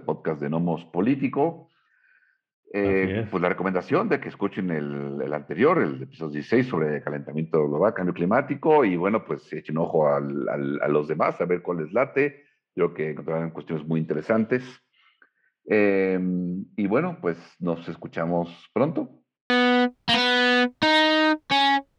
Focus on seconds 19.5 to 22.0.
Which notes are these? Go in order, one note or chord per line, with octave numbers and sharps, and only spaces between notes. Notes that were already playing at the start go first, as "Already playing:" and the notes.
Already playing: B3
A#3
B3
D#4
C#4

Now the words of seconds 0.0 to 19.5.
podcast de Nomos Político. Eh, pues la recomendación de que escuchen el, anterior, el episodio 16 sobre calentamiento global, cambio climático, y bueno, pues echen ojo a los demás, a ver cuál les late. Creo que encontrarán cuestiones muy interesantes. Eh, y bueno, pues nos escuchamos pronto.